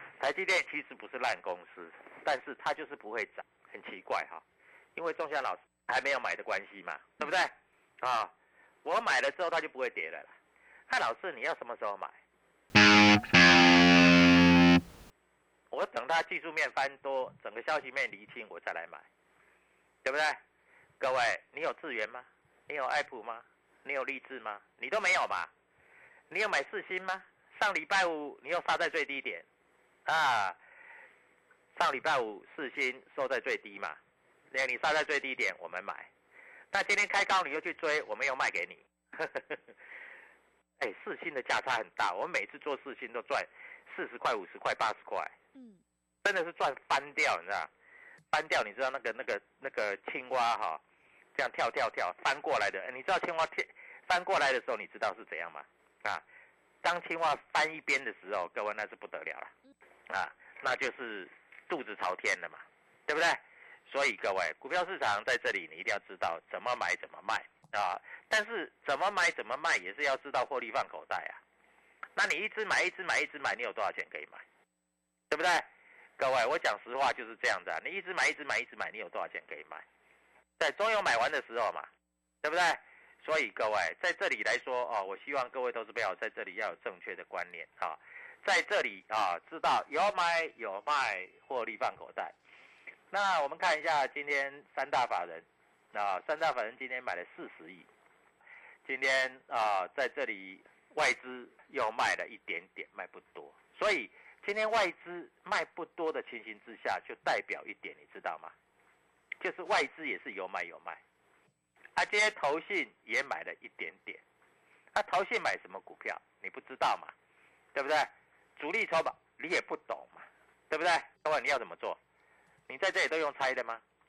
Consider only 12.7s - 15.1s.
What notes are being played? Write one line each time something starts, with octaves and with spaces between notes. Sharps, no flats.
G#2
F2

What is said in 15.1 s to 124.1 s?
我等它技术面翻多，整个消息面厘清，我再来买，对不对？各位，你有智源吗？你有爱普吗？你有立志吗？你都没有吧？你有买四星吗？上礼拜五你又杀在最低点，啊，上礼拜五四星收在最低嘛，那你杀在最低点，我们买。那今天开高你又去追，我没有卖给你。哎，四星的价差很大，我每次做四星都赚四十块、五十块、八十块，嗯，真的是赚翻掉，你知道？翻掉，你知道那个那个那个青蛙哈，这样跳跳跳翻过来的，哎你知道青蛙跳翻过来的时候，你知道是怎样吗？啊，当青蛙翻一边的时候，各位那是不得了了，啊，那就是肚子朝天了嘛，对不对？所以各位，股票市场在这里，你一定要知道怎么买怎么卖啊。但是怎么买怎么卖，也是要知道获利放口袋啊。那你一直买一直买一直买，你有多少钱可以买？对不对？各位，我讲实话就是这样子啊。你一直买一直买一直买，你有多少钱可以买？在，总有买完的时候嘛，对不对？所以各位在这里来说哦，我希望各位投资友在这里要有正确的观念啊，在这里啊，知道有买有卖，获利放口袋。那我们看一下今天三大法人啊，三大法人今天买了四十亿，今天啊在这里外资又卖了一点点，卖不多，所以今天外资卖不多的情形之下，就代表一点，你知道吗？就是外资也是有买有卖，啊，今天投信也买了一点点，啊投信买什么股票你不知道嘛？对不对？主力筹码你也不懂嘛？对不对？各位你要怎么做？你在这里都用猜的吗？